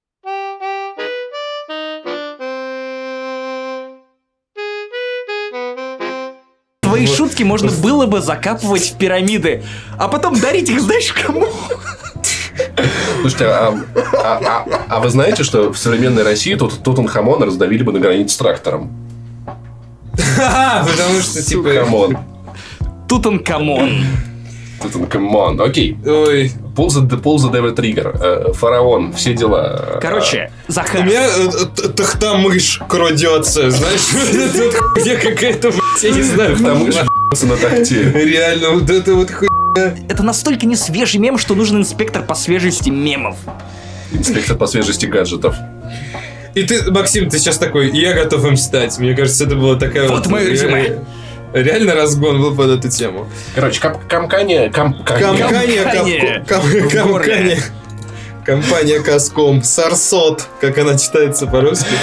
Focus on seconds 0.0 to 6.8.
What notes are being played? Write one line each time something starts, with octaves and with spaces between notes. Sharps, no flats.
G4
G4
D#4 G#4 B4
D5
D#4
F3 B3 D4
C4
G#4
B4
G#4
B3
C4
F3 G#3 C4